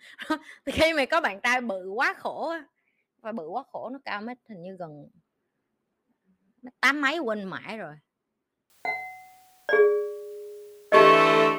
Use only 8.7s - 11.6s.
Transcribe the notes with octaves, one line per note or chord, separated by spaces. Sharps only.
F#5
G#4 D5
D3 E3 A3 G4 D#5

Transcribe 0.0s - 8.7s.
Thì khi mày có bạn trai bự quá khổ và bự quá khổ nó cao mét hình như gần tám mấy quên mãi rồi.